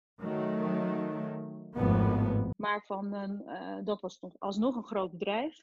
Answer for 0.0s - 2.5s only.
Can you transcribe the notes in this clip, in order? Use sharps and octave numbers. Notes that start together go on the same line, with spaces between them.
D#3 F#3 A3
G#1 F2 A2 B3